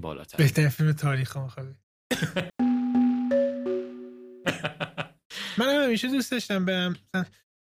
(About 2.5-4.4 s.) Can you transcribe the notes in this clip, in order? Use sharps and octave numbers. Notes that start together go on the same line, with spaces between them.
B3
B3
C#5
F#4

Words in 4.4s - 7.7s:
من همیشه دوست داشتم برم.